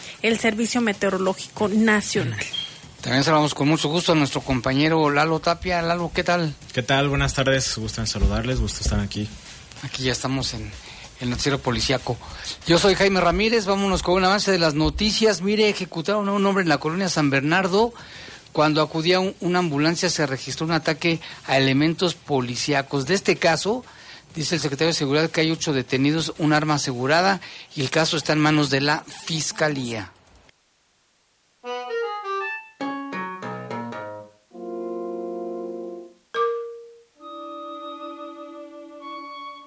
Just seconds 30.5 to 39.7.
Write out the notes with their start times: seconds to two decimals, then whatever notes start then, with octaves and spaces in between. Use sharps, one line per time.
31.65 B3
31.90 A#4
32.03 G#4
32.24 G4
32.41 A5
32.81 C#4
33.13 F#3
33.42 B1
33.71 A#2
33.92 G#2
34.53 F#3 A#3 C4 E4 F4
36.34 A#4 D6
37.20 D4 E4 D#6
39.00 C#6